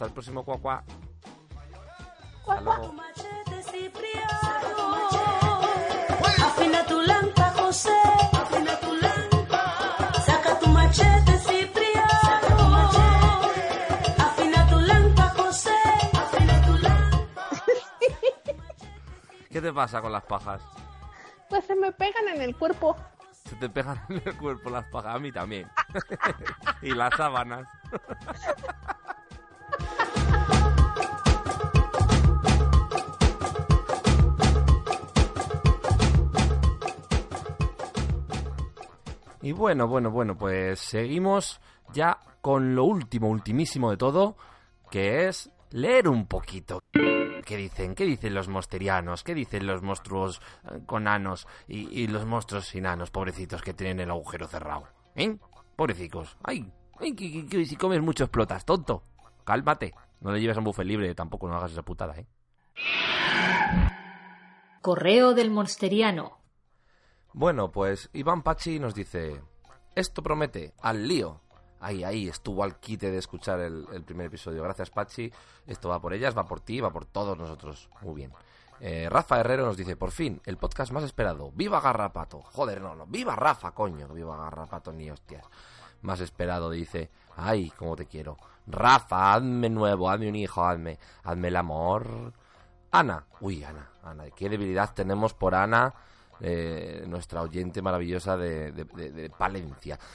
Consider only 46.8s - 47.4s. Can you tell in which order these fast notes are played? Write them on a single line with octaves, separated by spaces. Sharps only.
D4 A4 F4 C#5